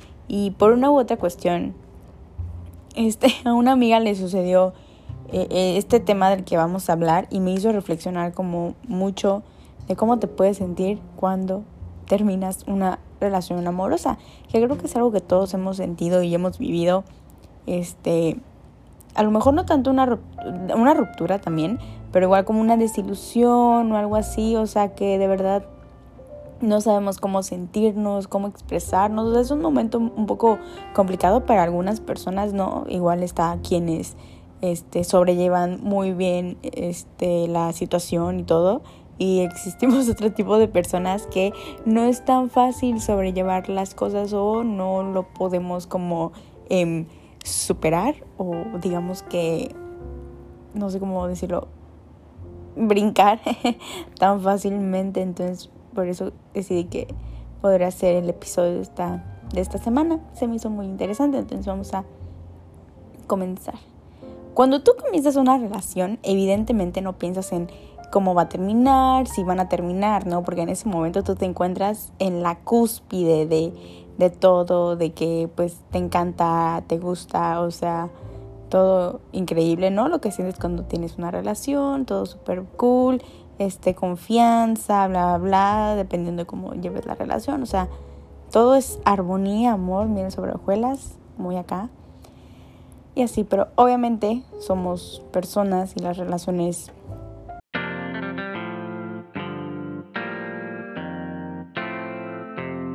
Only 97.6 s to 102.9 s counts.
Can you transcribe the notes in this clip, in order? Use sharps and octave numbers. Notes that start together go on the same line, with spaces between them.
F2 C3 F3 A#3 D4
A3
G3
G3
A2 F3
G2 D3 F3
A2 F3 G3 A#3
F2 D#3
A2 F3 A3 C4
F2 C3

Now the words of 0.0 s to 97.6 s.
Y por una u otra cuestión, este, a una amiga le sucedió eh, eh, este tema del que vamos a hablar y me hizo reflexionar como mucho de cómo te puedes sentir cuando terminas una relación amorosa, que creo que es algo que todos hemos sentido y hemos vivido, este, a lo mejor no tanto una, una ruptura también, pero igual como una desilusión o algo así, o sea que de verdad no sabemos cómo sentirnos, cómo expresarnos, es un momento un poco complicado para algunas personas, ¿no? Igual está quienes este, sobrellevan muy bien este, la situación y todo, y existimos otro tipo de personas que no es tan fácil sobrellevar las cosas o no lo podemos como em, superar o digamos que no sé cómo decirlo brincar tan fácilmente. Entonces por eso decidí que podría ser el episodio de esta, de esta semana. Se me hizo muy interesante entonces vamos a comenzar. Cuando tú comienzas una relación evidentemente no piensas en cómo va a terminar, si van a terminar, ¿no? Porque en ese momento tú te encuentras en la cúspide de, de todo, de que pues te encanta, te gusta, o sea, todo increíble, ¿no? Lo que sientes cuando tienes una relación, todo súper cool, este, confianza, bla, bla, bla, dependiendo de cómo lleves la relación, o sea, todo es armonía, amor, miren sobre hojuelas, muy acá. Y así, pero obviamente somos personas y las relaciones